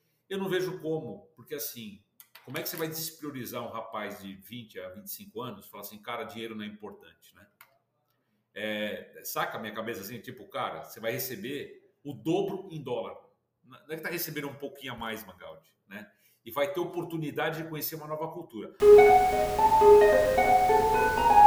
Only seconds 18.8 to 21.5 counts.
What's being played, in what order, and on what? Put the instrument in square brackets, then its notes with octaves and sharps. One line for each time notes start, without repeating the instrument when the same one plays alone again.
[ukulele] G#4
F#5
D#5
A5
G#4
D#5
C5
F#5
A4
B4
A#5
G#5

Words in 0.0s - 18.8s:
Eu não vejo como, porque assim, como é que você vai despriorizar um rapaz de 20 a 25 anos? Falar assim, cara, dinheiro não é importante, né? É, saca a minha cabeça assim, tipo, cara, você vai receber o dobro em dólar. Não é que tá recebendo um pouquinho a mais, Magaldi, né? e vai ter oportunidade de conhecer uma nova cultura.